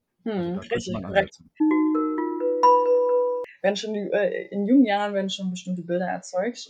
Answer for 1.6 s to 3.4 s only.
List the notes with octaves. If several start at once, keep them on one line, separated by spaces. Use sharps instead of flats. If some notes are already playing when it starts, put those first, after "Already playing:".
Already playing: D#4
F#4
A#4
F4
B4
B4 B5
B4
B4